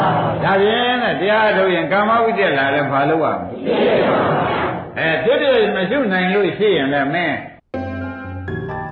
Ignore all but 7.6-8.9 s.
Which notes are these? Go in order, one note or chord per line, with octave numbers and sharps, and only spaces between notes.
F#2 G#3 C4 E5
G#5 F6
F#2
A#1 D#2 F#4 G#6
D#5 G5 A5 B5 D6 A6